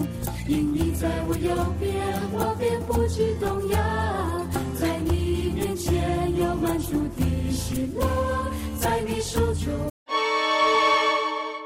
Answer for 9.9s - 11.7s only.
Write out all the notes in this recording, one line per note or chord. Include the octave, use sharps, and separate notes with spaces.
D#4 A4 D5 C#6